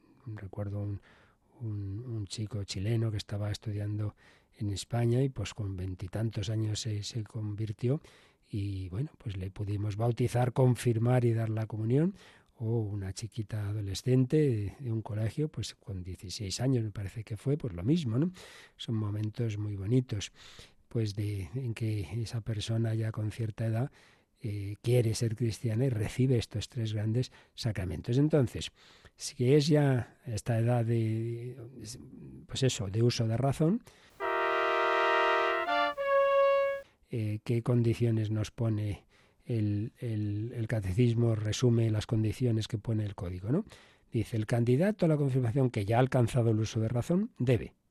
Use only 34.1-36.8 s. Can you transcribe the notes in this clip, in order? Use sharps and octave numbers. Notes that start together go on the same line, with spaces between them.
F4 G4 A#4 D#5 E5 A#5
D4 D5 F5
C#5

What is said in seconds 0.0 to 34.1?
recuerdo un, un, chico chileno que estaba estudiando en España y pues con veintitantos años se, se, convirtió y bueno pues le pudimos bautizar confirmar y dar la comunión o una chiquita adolescente de, un colegio pues con 16 años me parece que fue pues lo mismo no son momentos muy bonitos pues de en que esa persona ya con cierta edad eh, quiere ser cristiana y recibe estos tres grandes sacramentos. Entonces, si es ya esta edad de, pues eso, de uso de razón,